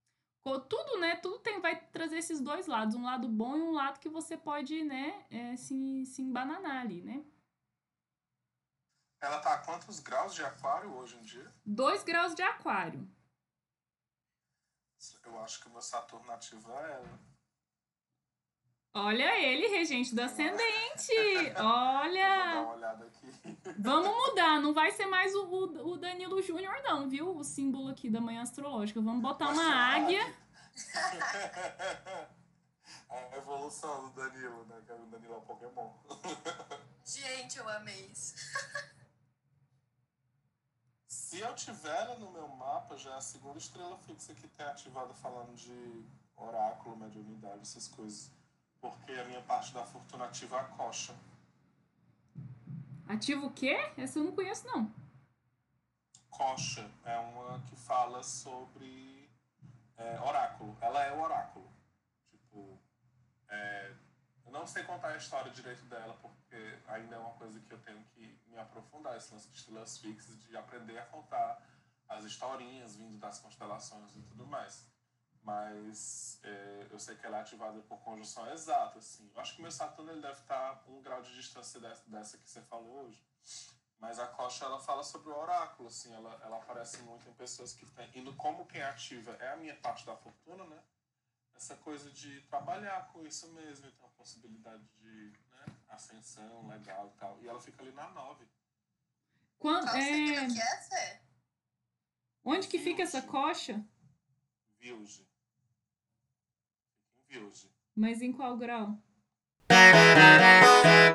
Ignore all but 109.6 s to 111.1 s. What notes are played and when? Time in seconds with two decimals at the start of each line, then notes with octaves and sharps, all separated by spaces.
109.70 F#3 A#3
109.93 E3 G#3
110.15 D#3 F#3
110.38 F#3 A#3
110.61 G#3 B3
110.84 E3 G#3